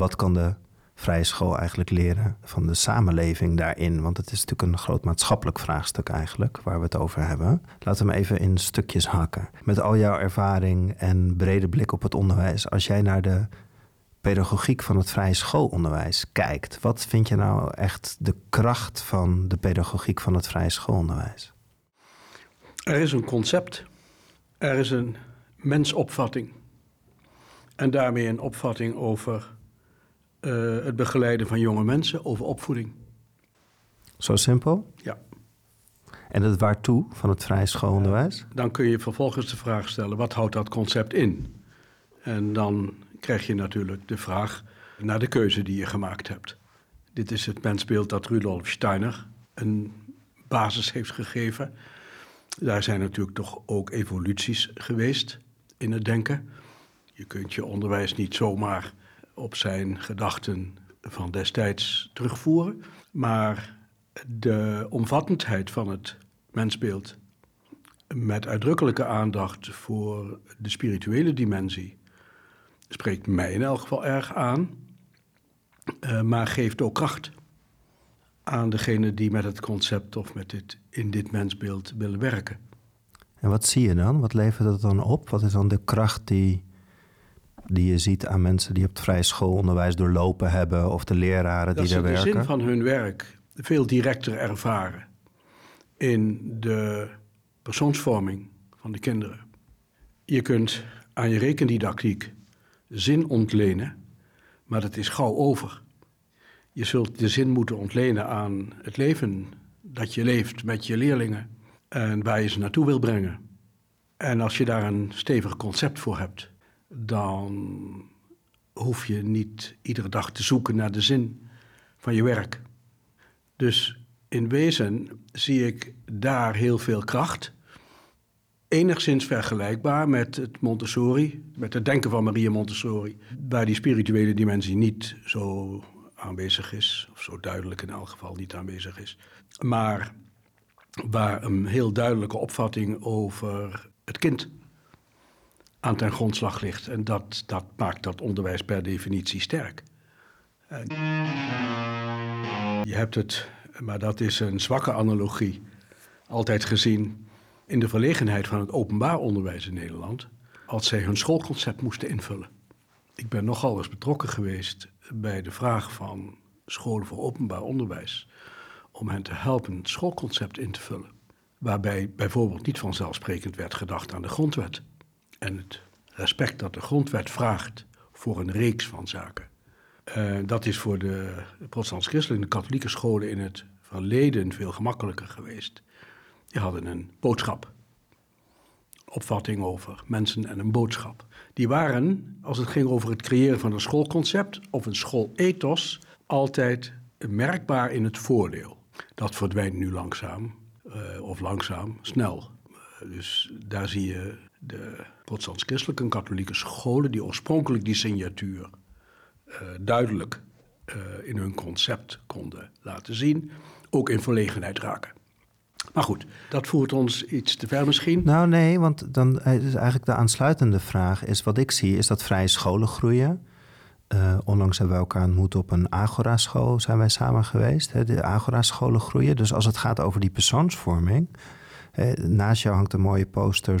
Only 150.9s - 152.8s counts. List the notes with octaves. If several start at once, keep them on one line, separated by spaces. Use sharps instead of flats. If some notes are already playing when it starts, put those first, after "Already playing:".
Already playing: D#3
C#3
C#3
B2
A#2
G#2